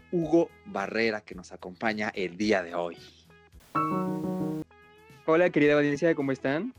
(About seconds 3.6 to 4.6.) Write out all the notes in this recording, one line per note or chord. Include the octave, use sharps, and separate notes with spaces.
D#3 C#6 E6
F#3
D#3
F#3
D#3